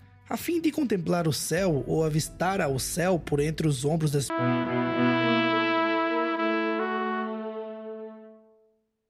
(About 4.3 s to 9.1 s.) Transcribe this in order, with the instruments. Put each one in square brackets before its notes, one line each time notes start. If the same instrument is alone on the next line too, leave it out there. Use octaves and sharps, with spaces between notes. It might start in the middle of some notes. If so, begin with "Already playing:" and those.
Already playing: [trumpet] E4
[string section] B2 B3
[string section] B2 B3 [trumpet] E4
[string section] B2 B3
A#3
A3
A3
A#3
[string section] A3 [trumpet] E4
[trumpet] F#4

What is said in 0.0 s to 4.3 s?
a fim de contemplar o céu ou avistar ao céu por entre os ombros das